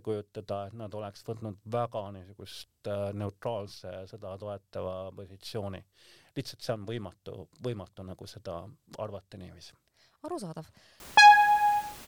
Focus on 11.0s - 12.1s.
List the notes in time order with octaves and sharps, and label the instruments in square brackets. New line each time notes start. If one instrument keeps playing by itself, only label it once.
[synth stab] G#5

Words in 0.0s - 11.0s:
kujutada, et nad oleks võtnud väga niisugust äh, neutraalse sõda toetava positsiooni. lihtsalt see on võimatu, võimatu nagu seda arvata niiviisi. arusaadav.